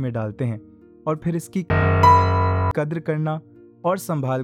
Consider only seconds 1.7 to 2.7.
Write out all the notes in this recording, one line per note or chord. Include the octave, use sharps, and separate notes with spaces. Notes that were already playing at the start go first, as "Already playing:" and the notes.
Already playing: F#1 D#3
F#1
B5